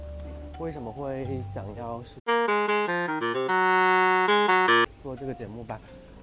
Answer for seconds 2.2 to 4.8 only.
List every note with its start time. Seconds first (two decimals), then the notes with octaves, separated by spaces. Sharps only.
2.28 A#3
2.48 G#3
2.68 G#3
2.87 F3
3.08 D#3
3.21 A#2
3.34 C3
3.49 F#3
4.28 G#3
4.48 F#3
4.68 A#2